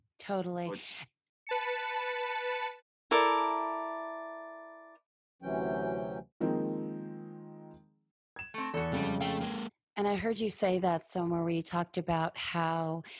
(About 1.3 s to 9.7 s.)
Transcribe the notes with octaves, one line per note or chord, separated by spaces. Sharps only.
B4 A5 C#7
E4 A4 A#4 D5
D2 C3 E3 F#3 C#4 G5
D#3 F3 G#3 A#3 C4 D#4
G#6 E7
A3 C4
E2 F#4 A4
F2 C#3 G3 G#3
A3 F5 G5
G#3 A#3